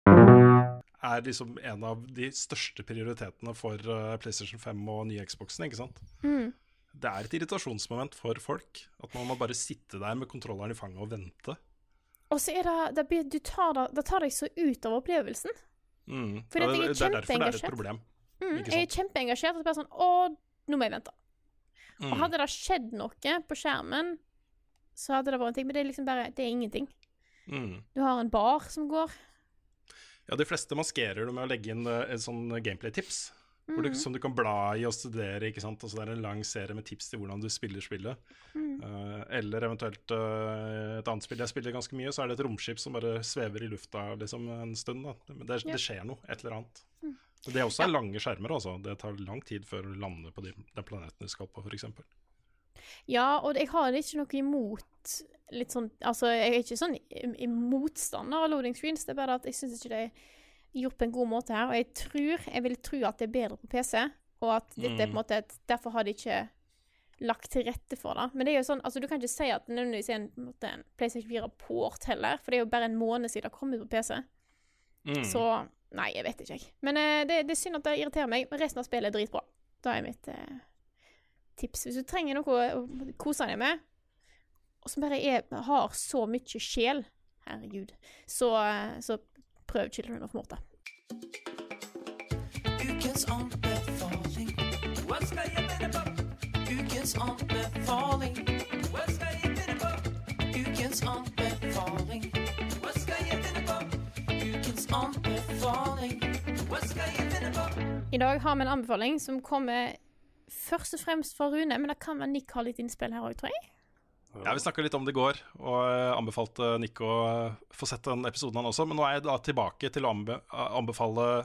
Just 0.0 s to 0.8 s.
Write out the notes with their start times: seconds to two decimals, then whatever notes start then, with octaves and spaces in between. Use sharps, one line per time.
0.06 G2
0.12 F3
0.17 A#2
0.22 G3
0.28 B2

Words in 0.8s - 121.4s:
er liksom en av de største prioritetene for eh, PlayStation 5 og nye Xboxen, ikke sant? Mm. Det er et irritasjonsmoment for folk. At man må bare sitte der med kontrolleren i fanget og vente. Og så er det, det, du tar det, det tar deg så ut av opplevelsen. Mm. For Ja, det, det er derfor det er et problem. Mm, jeg er kjempeengasjert. Og så bare sånn Å, nå må jeg vente. Og Mm. hadde det skjedd noe på skjermen, så hadde det vært en ting. Men det er liksom bare Det er ingenting. Mm. Du har en bar som går. Ja, de fleste maskerer det med å legge inn et en sånn gameplay-tips. Hvor du- Som du kan bla i og studere. ikke sant? Altså, det er en lang serie med tips til hvordan du spiller spillet. Eh, eller eventuelt uh, et annet spill jeg spiller ganske mye, så er det et romskip som bare svever i lufta liksom, en stund. det, Ja. det skjer noe, et eller annet. Mm. Det er også ja. lange skjermer. altså. Det tar lang tid før du lander på de, den planeten du skal på, f.eks. Ja, og jeg har ikke noe imot litt sånn Altså, jeg er ikke sånn motstander av loading screens, det er bare at jeg syns ikke det er gjort på en god måte her. Og jeg tror, jeg vil tro at det er bedre på PC, og at dette er på en måte et Derfor har de ikke lagt til rette for det. Men det er jo sånn, altså du kan ikke si at det nødvendigvis er en, måte, en PlayStation 4-port heller, for det er jo bare en måned siden det kom ut på PC. Mm. Så Nei, jeg vet ikke, jeg. Men uh, det, det er synd at det irriterer meg. Men resten av spillet er dritbra. Da er mitt uh, tips. Hvis du trenger noe å kose deg med, og som bare er, har så mye sjel, herregud, så, eh, så prøv Children of Morta. Ukens anbefaling. Ukens anbefaling. Ukens anbefaling. Ukens anbefaling. I dag har vi en anbefaling som kommer først og fremst fra Rune, men det kan være Nick har litt innspill her òg, tror jeg. Ja, Vi snakka litt om det i går, og anbefalte Nick å få sett den episoden han også. Men nå er jeg da tilbake til å anbe anbefale